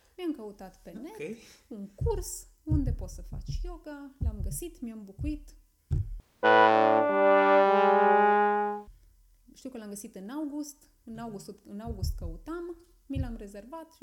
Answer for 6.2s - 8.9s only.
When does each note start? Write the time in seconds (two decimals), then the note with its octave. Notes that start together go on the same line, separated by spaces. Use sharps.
6.43 A2 B4
6.73 D4
7.10 G3
7.68 G#3